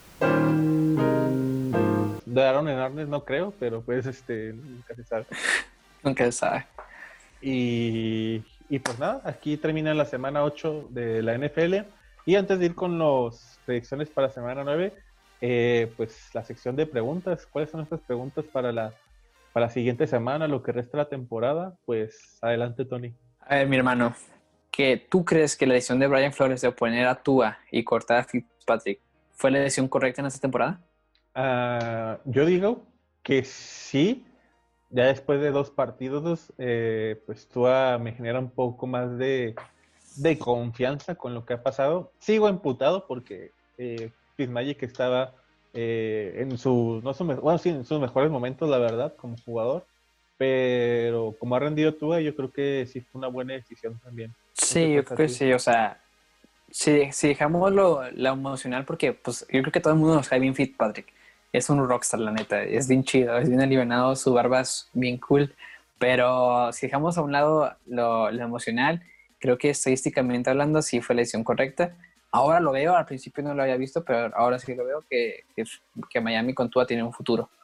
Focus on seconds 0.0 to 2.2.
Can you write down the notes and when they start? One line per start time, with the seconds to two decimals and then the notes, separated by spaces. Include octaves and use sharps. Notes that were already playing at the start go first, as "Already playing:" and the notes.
0.21 A#2 D#3 G3 C#4 G4 C5
0.97 C3 G#3 D#4 A#4
1.72 G#2 F3 A#3 F4 C5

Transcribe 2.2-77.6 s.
De Aaron Hernández no creo, pero pues, este, nunca se sabe. nunca se sabe. Y, pues nada, aquí termina la semana 8 de la NFL. Y antes de ir con las predicciones para semana 9, eh, pues la sección de preguntas. ¿Cuáles son nuestras preguntas para la, para la siguiente semana, lo que resta de la temporada? Pues adelante, Tony. A ver, mi hermano, que tú crees que la decisión de Brian Flores de oponer a Tua y cortar a Fitzpatrick fue la decisión correcta en esta temporada? Ah, yo digo que sí, ya después de dos partidos, eh, pues Tua me genera un poco más de, confianza con lo que ha pasado. Sigo emputado porque eh, Fitzmagic estaba eh, en, su, no bueno, sí, en sus mejores momentos, la verdad, como jugador. Pero como ha rendido Tua, yo creo que sí fue una buena decisión también. Sí, yo creo que sí, o sea, si, dejamos lo, emocional, porque pues yo creo que todo el mundo nos cae bien Fitzpatrick es un rockstar, la neta. Es bien chido, es bien aliviado, su barba es bien cool. Pero si dejamos a un lado lo, emocional, creo que estadísticamente hablando sí fue la decisión correcta. Ahora lo veo, al principio no lo había visto, pero ahora sí lo veo que, que, Miami con Tua tiene un futuro.